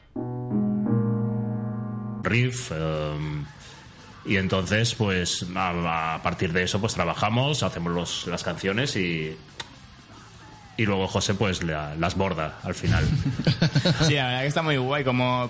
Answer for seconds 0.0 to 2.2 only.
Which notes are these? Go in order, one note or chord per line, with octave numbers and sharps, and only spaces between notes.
B2
G#2
A#2